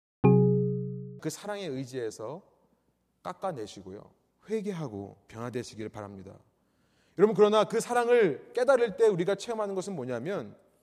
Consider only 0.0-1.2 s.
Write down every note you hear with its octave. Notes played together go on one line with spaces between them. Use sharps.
C3 F#3 G#4